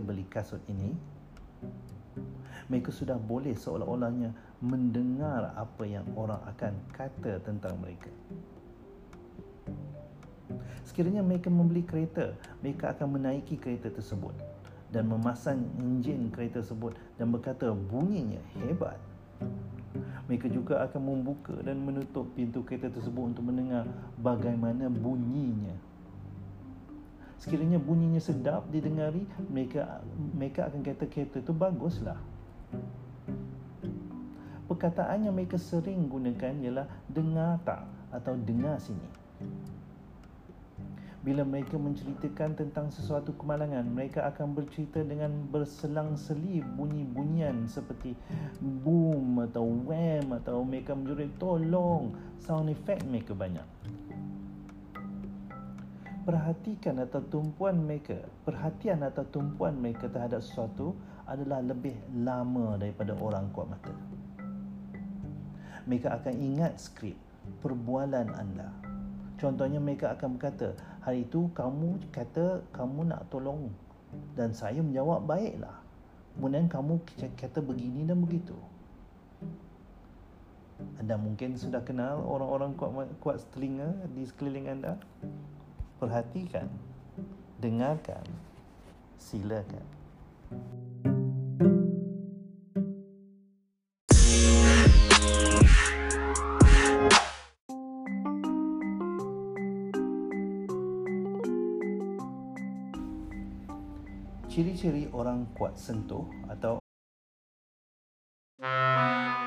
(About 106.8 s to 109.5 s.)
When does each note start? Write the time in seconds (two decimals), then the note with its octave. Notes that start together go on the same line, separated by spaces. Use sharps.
108.61 C3
108.95 B3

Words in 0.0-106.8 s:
beli kasut ini mereka sudah boleh seolah-olahnya mendengar apa yang orang akan kata tentang mereka. Sekiranya mereka membeli kereta, mereka akan menaiki kereta tersebut dan memasang enjin kereta tersebut dan berkata bunyinya hebat. Mereka juga akan membuka dan menutup pintu kereta tersebut untuk mendengar bagaimana bunyinya. Sekiranya bunyinya sedap didengari, mereka mereka akan kata kereta itu baguslah. Perkataan yang mereka sering gunakan ialah dengar tak atau dengar sini. Bila mereka menceritakan tentang sesuatu kemalangan, mereka akan bercerita dengan berselang-seli bunyi-bunyian seperti boom atau wham atau mereka menjerit tolong. Sound effect mereka banyak. Perhatikan atau tumpuan mereka, perhatian atau tumpuan mereka terhadap sesuatu adalah lebih lama daripada orang kuat mata. Mereka akan ingat skrip perbualan anda. Contohnya mereka akan berkata, hari itu kamu kata kamu nak tolong dan saya menjawab baiklah. Kemudian kamu kata begini dan begitu. Anda mungkin sudah kenal orang-orang kuat kuat telinga di sekeliling anda. Perhatikan, dengarkan, silakan. Ciri-ciri orang kuat sentuh atau